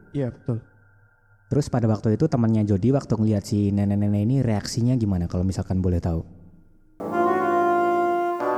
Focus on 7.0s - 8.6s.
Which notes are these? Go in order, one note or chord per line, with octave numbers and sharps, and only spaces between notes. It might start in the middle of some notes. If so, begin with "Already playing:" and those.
Already playing: A1 G2 E3
F4
F#4
F4
B2 D4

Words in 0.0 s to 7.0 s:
Iya betul. Terus pada waktu itu temannya Jody waktu ngeliat si nenek-nenek ini reaksinya gimana kalau misalkan boleh tahu?